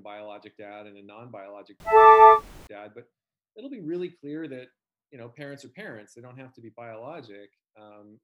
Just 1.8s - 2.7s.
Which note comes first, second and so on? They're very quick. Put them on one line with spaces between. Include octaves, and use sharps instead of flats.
E5 A5 A4 D6